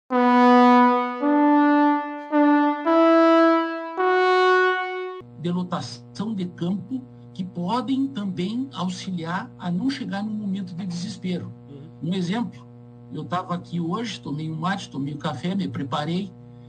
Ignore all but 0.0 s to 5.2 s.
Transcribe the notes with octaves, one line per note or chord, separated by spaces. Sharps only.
B3
D4
D4
E4
F#4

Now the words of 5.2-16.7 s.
de lotação de campo que podem também auxiliar a não chegar num momento de desespero. Uhum. Um exemplo, eu estava aqui hoje, tomei um mate, tomei um café, me preparei,